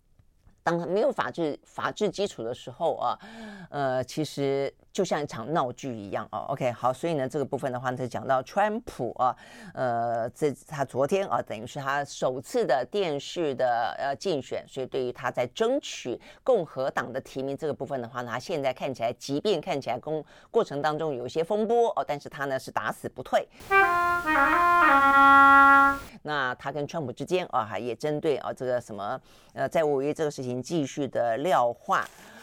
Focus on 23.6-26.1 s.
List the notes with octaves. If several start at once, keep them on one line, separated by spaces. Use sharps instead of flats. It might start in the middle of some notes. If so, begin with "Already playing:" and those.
G4
F4
D#4
C#4
D#4
F4
D#4
C#4
C#4
C#4